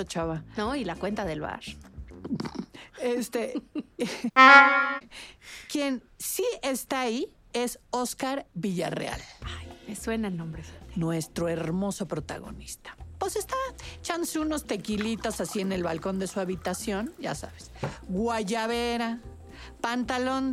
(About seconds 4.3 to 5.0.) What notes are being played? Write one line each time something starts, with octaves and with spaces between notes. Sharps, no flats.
C4
C#4